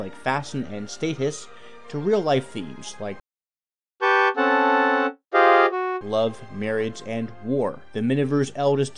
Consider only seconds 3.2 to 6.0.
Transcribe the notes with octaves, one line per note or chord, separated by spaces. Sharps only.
G4 B4 A5 C#6 G6
C4 C#4 A4 F#5 A5
F4 G4 G#4 C5 D#5 F5
F#4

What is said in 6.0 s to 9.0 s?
love, marriage, and war. The Miniver's eldest